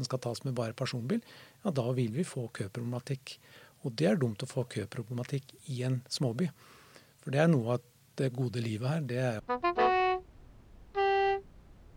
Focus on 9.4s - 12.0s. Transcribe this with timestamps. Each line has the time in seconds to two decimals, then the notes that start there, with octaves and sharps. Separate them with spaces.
9.49 B3
9.64 F4
9.78 A3 B3 F#4
10.97 G4